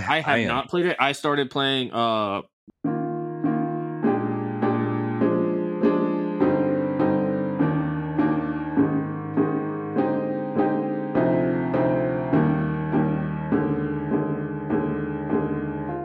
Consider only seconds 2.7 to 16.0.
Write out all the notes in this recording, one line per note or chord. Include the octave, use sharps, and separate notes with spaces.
D#3 A#3 F4
D#3 A#3 F4
A#2 G#3 D4 G4
A#2 G#3 D4 G4
F3 G#3 D4
F3 G#3 D4
G2 D3 G3 C4 D#4
G2 D3 G3 C4 D#4
D#2 D#3 A#3 D4
D#2 D#3 A#3 D4
G#2 D#3 G#3
G#2 D#3 G#3
D3 G#3 C4 D#4 G4
D3 G#3 C4 D#4 G4
D2 C3 F3 C4 D#4
D2 C3 F3 C4 D#4
D#2 D#3 G3 A#3
D#2 D#3 G3 A#3
D#2 D3 G#3
D#2 D3 G#3
D#2 D3 G#3
D#2 D3 G#3
F4